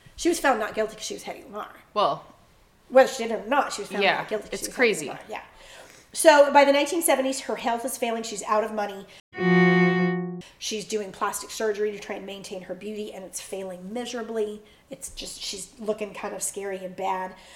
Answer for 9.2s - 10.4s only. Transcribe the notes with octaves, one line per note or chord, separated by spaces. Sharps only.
F3 F#4